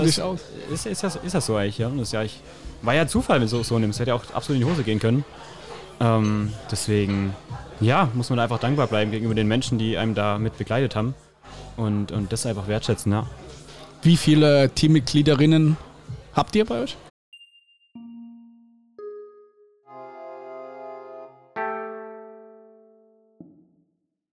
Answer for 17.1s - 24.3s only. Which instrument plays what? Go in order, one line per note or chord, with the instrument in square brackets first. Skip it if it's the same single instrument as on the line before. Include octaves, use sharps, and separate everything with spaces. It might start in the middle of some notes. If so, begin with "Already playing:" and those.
[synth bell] F7
A#3
G#4
[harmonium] C3 F4 G#4
[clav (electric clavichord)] A3 G4 A4